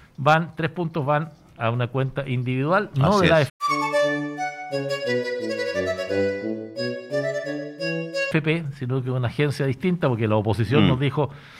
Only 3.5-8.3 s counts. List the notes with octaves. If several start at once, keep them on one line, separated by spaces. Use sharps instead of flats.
D6
D3 C#6
A5
D5
D3
F#5
C#3 C#5
C#5
B2 B4
B4
A2 B4
C#5
B4
C#5
F#2 D5
E5
C#5
G2 B4
A2
B2 C#5
C#3 D5
E5
D5
D3 C#5
E3 C#5
C#5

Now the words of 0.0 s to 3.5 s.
van, 3 puntos van a una cuenta individual, no Así de la es.